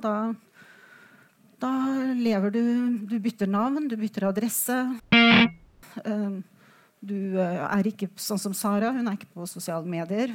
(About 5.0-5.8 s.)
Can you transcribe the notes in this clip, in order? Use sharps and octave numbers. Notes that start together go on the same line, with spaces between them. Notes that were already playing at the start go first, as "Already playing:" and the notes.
A#3
G3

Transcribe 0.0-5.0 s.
Og da, da lever du Du bytter navn, du bytter adresse.